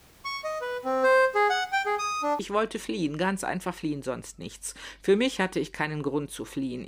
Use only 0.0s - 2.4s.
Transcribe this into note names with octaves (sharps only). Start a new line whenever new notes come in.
C#6
D#5
B4
C4
C5
G#4
F#5
G5
G#4
D#6
D4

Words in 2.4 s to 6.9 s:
Ich wollte fliehen, ganz einfach fliehen, sonst nichts. Für mich hatte ich keinen Grund zu fliehen.